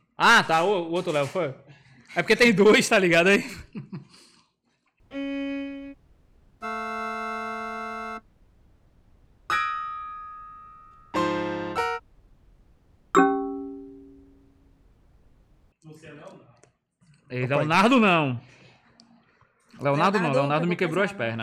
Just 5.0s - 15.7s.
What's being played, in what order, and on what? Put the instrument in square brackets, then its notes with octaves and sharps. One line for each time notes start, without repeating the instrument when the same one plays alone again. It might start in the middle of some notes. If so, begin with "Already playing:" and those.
[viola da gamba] C#4
[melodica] A3 F5 E6
[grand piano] D#6 E6 F#6 G#6 A#6 D7
G#2 F3 C5 C6
A#4 F#5 E6
[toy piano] C#4 G4 E6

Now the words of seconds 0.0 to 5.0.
Ah, tá. O, o outro Léo foi. É porque tem dois, tá ligado aí?